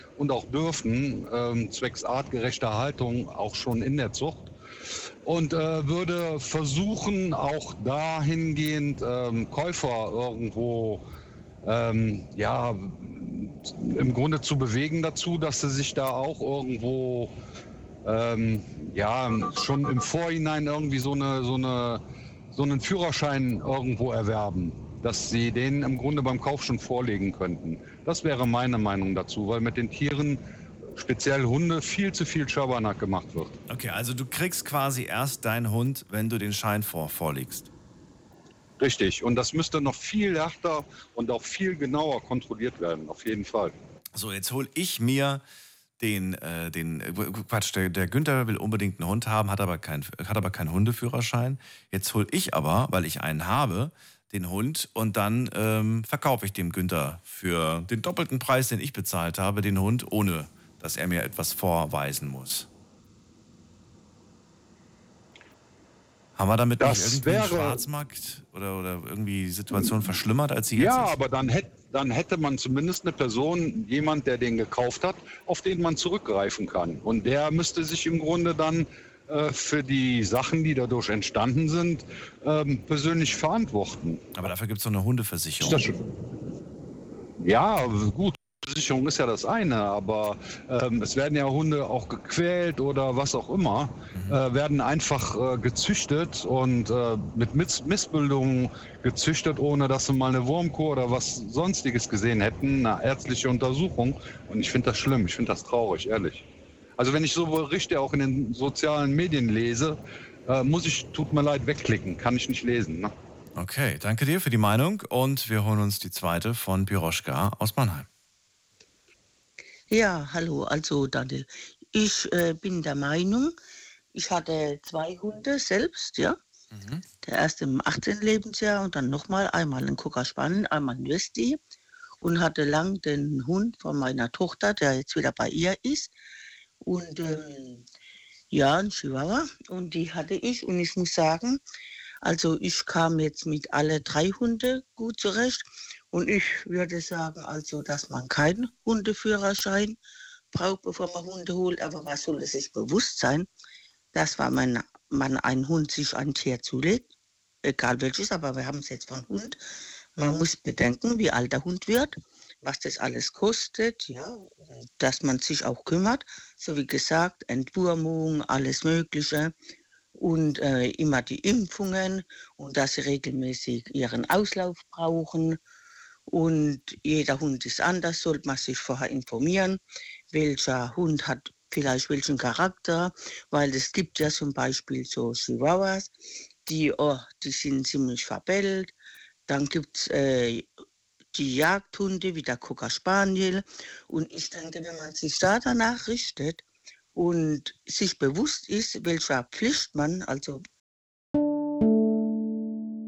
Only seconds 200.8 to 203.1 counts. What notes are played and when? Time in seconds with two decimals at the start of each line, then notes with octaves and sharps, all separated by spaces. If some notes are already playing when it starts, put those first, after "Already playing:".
201.34 D4
201.81 A3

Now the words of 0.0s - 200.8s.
und auch dürfen, ähm, zwecks artgerechter Haltung auch schon in der Zucht. Und äh, würde versuchen, auch dahingehend ähm, Käufer irgendwo ähm, ja, im Grunde zu bewegen dazu, dass sie sich da auch irgendwo ähm, ja schon im Vorhinein irgendwie so eine so eine so einen Führerschein irgendwo erwerben, dass sie den im Grunde beim Kauf schon vorlegen könnten. Das wäre meine Meinung dazu, weil mit den Tieren speziell Hunde viel zu viel Schabernack gemacht wird. Okay, also du kriegst quasi erst deinen Hund, wenn du den Schein vor, vorlegst. Richtig. Und das müsste noch viel härter und auch viel genauer kontrolliert werden, auf jeden Fall. So, jetzt hole ich mir den, äh, den Quatsch, der, der Günther will unbedingt einen Hund haben, hat aber, kein, hat aber keinen Hundeführerschein. Jetzt hole ich aber, weil ich einen habe, den Hund und dann ähm, verkaufe ich dem Günther für den doppelten Preis, den ich bezahlt habe, den Hund, ohne dass er mir etwas vorweisen muss. Haben wir damit Das nicht irgendwie wäre- Schwarzmarkt oder, oder irgendwie die Situation verschlimmert, als sie jetzt Ja, ist? aber dann hätte, dann hätte man zumindest eine Person, jemand, der den gekauft hat, auf den man zurückgreifen kann. Und der müsste sich im Grunde dann äh, für die Sachen, die dadurch entstanden sind, ähm, persönlich verantworten. Aber dafür gibt es doch eine Hundeversicherung. Ja, gut. Versicherung ist ja das eine, aber ähm, es werden ja Hunde auch gequält oder was auch immer, äh, werden einfach äh, gezüchtet und äh, mit Miss Missbildungen gezüchtet, ohne dass sie mal eine Wurmkur oder was sonstiges gesehen hätten, eine ärztliche Untersuchung. Und ich finde das schlimm, ich finde das traurig, ehrlich. Also wenn ich so Berichte auch in den sozialen Medien lese, äh, muss ich, tut mir leid, wegklicken, kann ich nicht lesen. Ne? Okay, danke dir für die Meinung und wir holen uns die zweite von Piroschka aus Mannheim. Ja, hallo, also Daniel. Ich äh, bin der Meinung, ich hatte zwei Hunde selbst, ja. Der erste im 18. Lebensjahr und dann nochmal einmal ein Cocker Spaniel, einmal ein Westie und hatte lang den Hund von meiner Tochter, der jetzt wieder bei ihr ist. Und ähm, ja, ein Chihuahua. Und die hatte ich. Und ich muss sagen, also ich kam jetzt mit alle drei Hunde gut zurecht. Und ich würde sagen, also, dass man keinen Hundeführerschein braucht, bevor man Hunde holt. Aber was soll es sich bewusst sein, dass wenn man, man einen Hund sich ein Tier zulegt, egal welches, aber wir haben es jetzt von Hund, man muss bedenken, wie alt der Hund wird, was das alles kostet, ja, dass man sich auch kümmert, so wie gesagt, Entwurmung, alles Mögliche und äh, immer die Impfungen und dass sie regelmäßig ihren Auslauf brauchen. Und jeder Hund ist anders, sollte man sich vorher informieren, welcher Hund hat vielleicht welchen Charakter, weil es gibt ja zum Beispiel so Chihuahuas, die, oh, die sind ziemlich verbellt. Dann gibt es äh, die Jagdhunde wie der Cocker Spaniel. Und ich denke, wenn man sich da danach richtet und sich bewusst ist, welcher Pflicht man, also